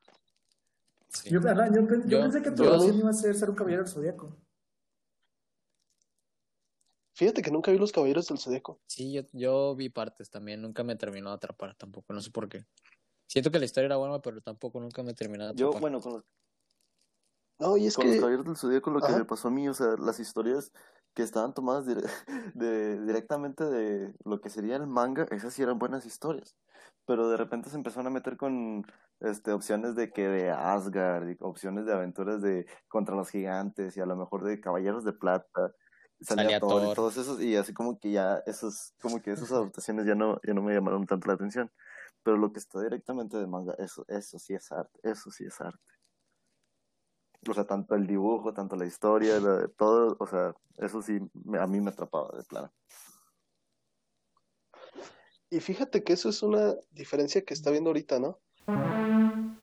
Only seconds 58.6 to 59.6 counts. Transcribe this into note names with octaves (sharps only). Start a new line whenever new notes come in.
G#3
C#3
E3
A3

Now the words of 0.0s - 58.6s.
sí. Yo, yo, yo Yo- pensé que tu opción iba a ser ser un caballero del zodiaco. Fíjate que nunca vi los Caballeros del Zodíaco. Sí, yo, yo vi partes también, nunca me terminó de atrapar tampoco, no sé por qué. Siento que la historia era buena, pero tampoco nunca me terminó de Yo, atrapar. bueno, con los, No, y es con los Caballeros del Zodíaco lo que me pasó a mí, o sea, las historias que estaban tomadas de, directamente de lo que sería el manga, esas sí eran buenas historias. Pero de repente se empezaron a meter con este opciones de que de Asgard, y opciones de aventuras de contra los gigantes y a lo mejor de Caballeros de Plata. Salía Salía Thor y todos esos, y así como que ya esos, como que esas adaptaciones ya no, ya no me llamaron tanto la atención. Pero lo que está directamente de manga, eso, eso sí es arte, eso sí es arte. o sea, tanto el dibujo, tanto la historia, la- todo, o sea, eso sí, me- a mí me atrapaba de plano. Y fíjate que eso es una diferencia que está viendo ahorita, ¿no?